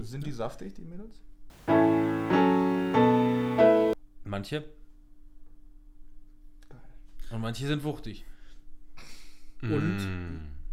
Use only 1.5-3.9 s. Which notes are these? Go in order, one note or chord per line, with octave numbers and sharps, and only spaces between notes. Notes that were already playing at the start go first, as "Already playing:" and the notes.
A2 E3 C#4 E4 A4
F#3 C#4 A4
B2 B3 A4
A3 E4 B4